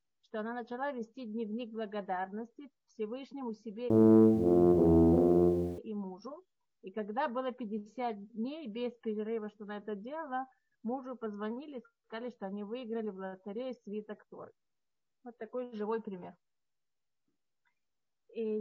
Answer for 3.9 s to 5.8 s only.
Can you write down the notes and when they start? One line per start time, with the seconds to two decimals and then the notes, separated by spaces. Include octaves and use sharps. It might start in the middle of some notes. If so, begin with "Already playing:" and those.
Already playing: A2
4.36 F2
4.75 E2
5.13 F2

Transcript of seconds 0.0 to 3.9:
что она начала вести дневник благодарности Всевышнему себе